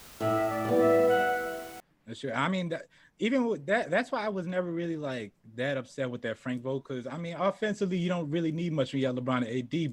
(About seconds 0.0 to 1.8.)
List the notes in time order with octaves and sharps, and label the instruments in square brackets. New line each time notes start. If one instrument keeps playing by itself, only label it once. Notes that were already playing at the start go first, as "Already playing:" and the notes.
[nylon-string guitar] A2 [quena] E5
[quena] D5
[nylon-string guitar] G3 B3
[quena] E5
F#5